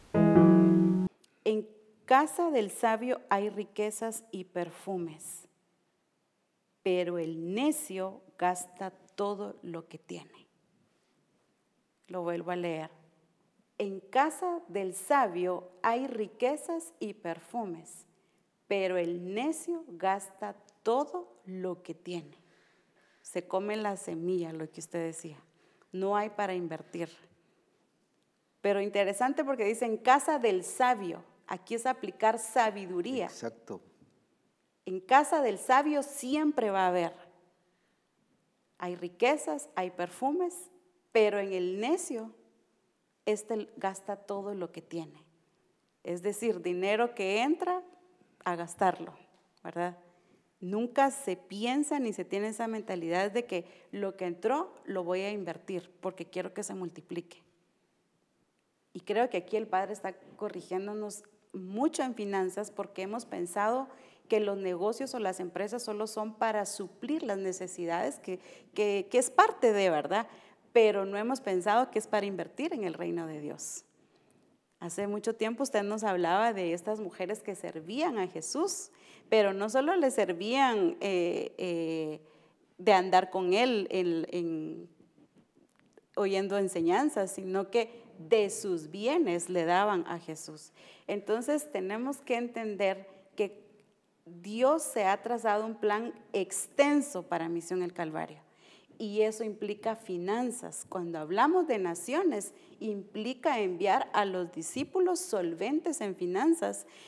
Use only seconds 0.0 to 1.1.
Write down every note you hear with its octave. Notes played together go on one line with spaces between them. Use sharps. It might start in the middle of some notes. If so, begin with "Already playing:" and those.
E3 G#3
E3 F#3